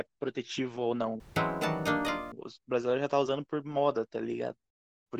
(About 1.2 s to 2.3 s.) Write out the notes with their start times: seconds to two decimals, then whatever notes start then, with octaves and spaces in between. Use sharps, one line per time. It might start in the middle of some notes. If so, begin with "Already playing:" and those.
1.36 E3 F#3 G#3 C4 C#4 E4
1.61 D#3 E3 F#3 G3 F#4 A5
1.85 A#3 D4 D#4
2.05 F4 D5 D#5